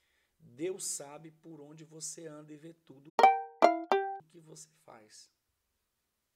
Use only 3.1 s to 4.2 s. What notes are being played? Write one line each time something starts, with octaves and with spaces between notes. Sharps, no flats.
A#4 G5
E4 F5
G4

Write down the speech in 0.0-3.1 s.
Deus sabe por onde você anda e vê tudo